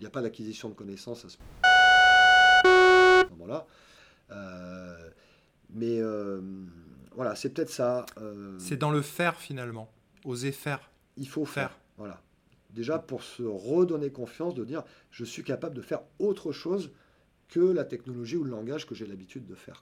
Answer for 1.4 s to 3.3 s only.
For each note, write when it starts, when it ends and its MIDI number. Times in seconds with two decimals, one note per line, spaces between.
1.64 2.61 78
2.64 3.21 66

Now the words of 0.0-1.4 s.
a, pas d'acquisition de connaissances à ce